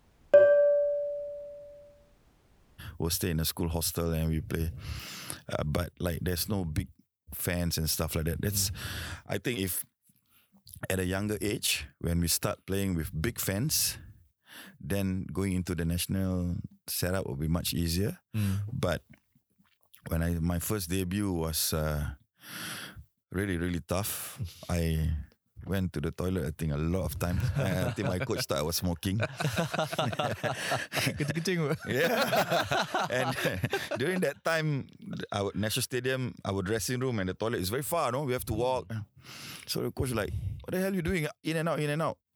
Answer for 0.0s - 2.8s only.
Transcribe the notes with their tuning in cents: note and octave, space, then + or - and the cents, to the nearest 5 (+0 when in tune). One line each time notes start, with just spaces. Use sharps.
D5 -20